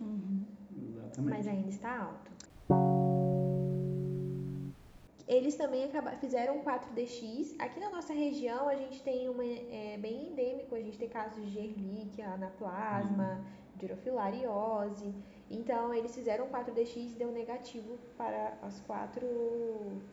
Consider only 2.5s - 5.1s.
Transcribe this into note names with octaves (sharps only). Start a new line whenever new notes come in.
C#3 F#3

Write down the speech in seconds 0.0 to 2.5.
Uhum. Exatamente. mas ainda está alto.